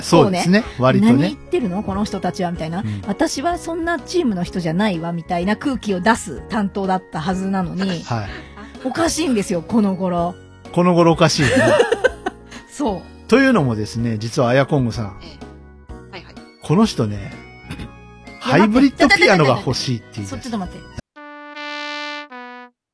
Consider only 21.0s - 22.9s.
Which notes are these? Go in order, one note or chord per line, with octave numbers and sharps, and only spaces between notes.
D4
D4
B3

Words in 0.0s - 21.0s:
ね。そうですね。割と何言っね。てるの？この人たちはみたいな、うん私はそんなチームの人じゃないわみたいな空気を出す担当だったはずなのに、はい。おかしいんですよ、この頃。この頃おかしいね。そう。というのもですね、実はアヤコングさん、ええはいはい。この人ね、ハイブリッドピアノが欲しいっていうそ、っと待って。